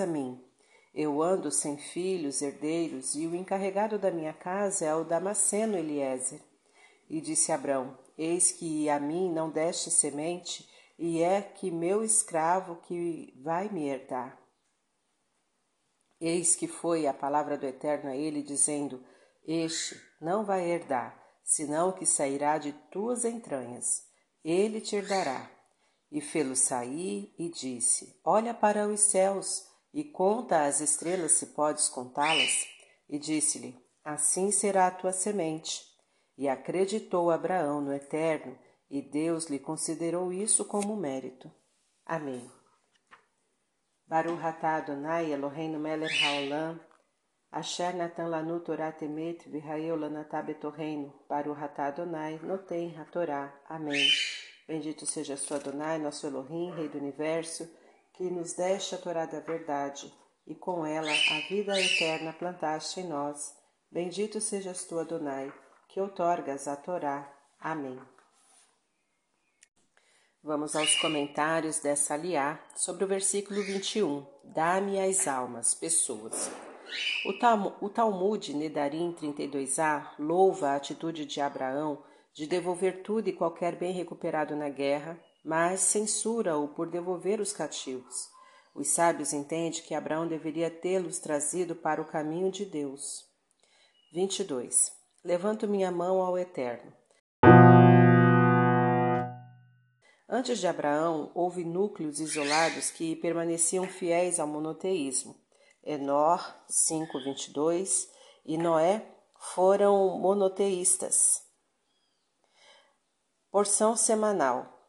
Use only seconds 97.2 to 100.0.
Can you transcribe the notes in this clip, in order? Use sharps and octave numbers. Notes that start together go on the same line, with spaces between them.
B2 F3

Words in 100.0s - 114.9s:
Antes de Abraão, houve núcleos isolados que permaneciam fiéis ao monoteísmo. Enor 5:22 e Noé foram monoteístas. Porção semanal.